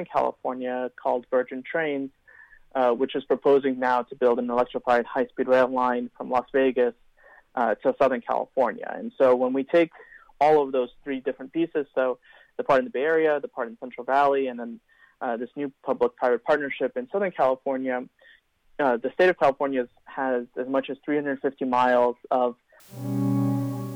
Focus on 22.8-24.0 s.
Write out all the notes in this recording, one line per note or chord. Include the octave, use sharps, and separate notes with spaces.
B2 G3 C#4